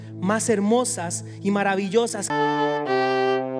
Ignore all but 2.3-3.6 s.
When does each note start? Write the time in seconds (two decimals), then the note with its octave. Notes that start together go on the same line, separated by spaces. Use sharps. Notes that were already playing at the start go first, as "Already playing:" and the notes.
Already playing: D3 A4
2.86 C3 G4